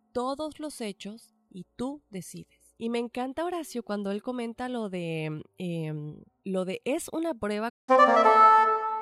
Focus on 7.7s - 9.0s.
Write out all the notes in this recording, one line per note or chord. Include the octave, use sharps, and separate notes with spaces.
C4
D5
A#3
E5
A4